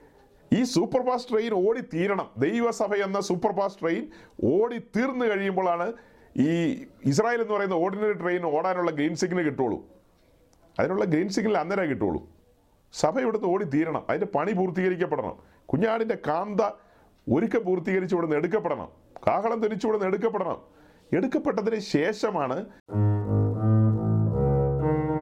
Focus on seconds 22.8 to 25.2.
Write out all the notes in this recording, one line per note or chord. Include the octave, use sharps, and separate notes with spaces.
G#2
G#1
A2
A1
C#2
D#3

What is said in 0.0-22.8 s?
ഈ സൂപ്പർ ഫാസ്റ്റ് ട്രെയിൻ ഓടി തീരണം. ദൈവസഭ എന്ന സൂപ്പർ ഫാസ്റ്റ് ട്രെയിൻ ഓടി തീർന്നു കഴിയുമ്പോഴാണ് ഈ ഇസ്രായേൽ എന്ന് പറയുന്ന ഓർഡിനറി ട്രെയിൻ ഓടാനുള്ള ഗ്രീൻ സിഗ്നൽ കിട്ടുള്ളൂ. അതിനുള്ള ഗ്രീൻ സിഗ്നൽ അന്നേരം കിട്ടുള്ളൂ. സഭ ഇവിടുന്ന് ഓടി തീരണം. അതിന്റെ പണി പൂർത്തീകരിക്കപ്പെടണം. കുഞ്ഞാടിന്റെ കാന്ത ഒരുക്കം പൂർത്തീകരിച്ച് ഇവിടുന്ന് എടുക്കപ്പെടണം. കാഹളം ധരിച്ച് ഇവിടുന്ന് എടുക്കപ്പെടണം. എടുക്കപ്പെട്ടതിന് ശേഷമാണ്